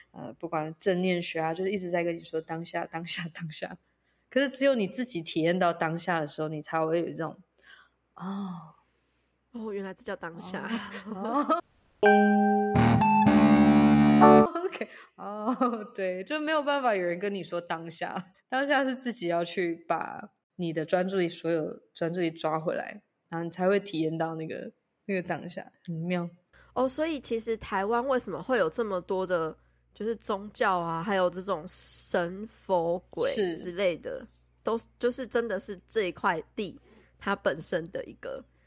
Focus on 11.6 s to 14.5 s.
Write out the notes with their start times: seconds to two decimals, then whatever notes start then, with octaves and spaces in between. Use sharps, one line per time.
12.03 G#3 G5
12.75 D#2 A#2
13.02 A5
13.26 A3 D4
14.21 F#4 A4 D5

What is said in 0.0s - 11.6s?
呃，不管正念学啊，就是一直在跟你说当下，当下，当下。可是只有你自己体验到当下的时候，你才会有这种，哦，哦，原来这叫当下。哦